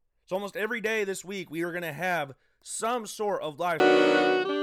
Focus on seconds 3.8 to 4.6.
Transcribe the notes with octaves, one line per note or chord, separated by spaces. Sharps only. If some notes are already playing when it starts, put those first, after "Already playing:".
Already playing: D#3 F#3 B3 D4 F#4
D4 G4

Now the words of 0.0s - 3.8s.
So almost every day this week, we are going to have some sort of live